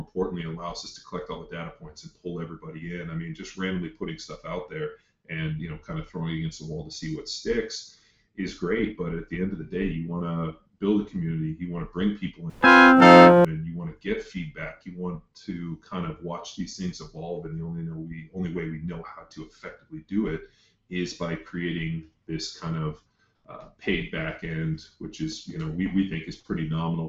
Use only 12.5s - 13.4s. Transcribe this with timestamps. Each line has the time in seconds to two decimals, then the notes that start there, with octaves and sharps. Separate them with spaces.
12.64 C4 F4 B4 G#5
13.00 F3 D#4 A4 F5